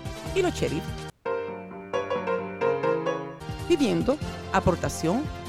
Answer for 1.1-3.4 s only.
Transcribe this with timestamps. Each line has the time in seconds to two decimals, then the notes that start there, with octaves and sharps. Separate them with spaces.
1.25 G2 A#4 C5
1.48 F#3
1.71 G2
1.93 G2 B4 C#5
2.10 B4 C#5
2.15 F#3
2.27 A#4 C5
2.38 G2
2.61 C#3 A#4 C5
2.83 E3 A#4 C5
3.06 C#3 B4 C#5